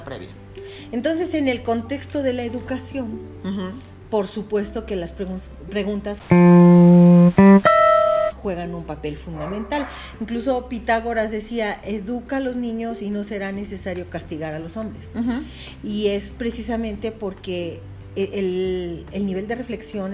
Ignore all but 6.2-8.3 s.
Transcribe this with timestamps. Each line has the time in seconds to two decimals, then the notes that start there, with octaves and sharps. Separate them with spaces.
6.31 F3
7.38 G3
7.65 D#5 E5 E6